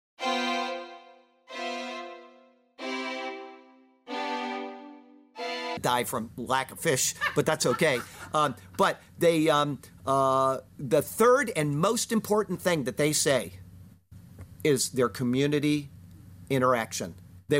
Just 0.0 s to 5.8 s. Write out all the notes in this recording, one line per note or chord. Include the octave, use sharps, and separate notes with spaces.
B3 F4 C5 G5
B3 F4 C5 E5
C4 E4 G4
B3 D4 G4
B3 E4 B4 F5 A5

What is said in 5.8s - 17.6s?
die from lack of fish, but that's okay. Um, but they, um, uh, the third and most important thing that they say is their community interaction. They